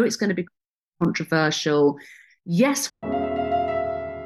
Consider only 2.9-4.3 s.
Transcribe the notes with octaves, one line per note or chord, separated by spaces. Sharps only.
E2 B2 G#3 C#4 E5
F5
E5
F5
E5
F5
E5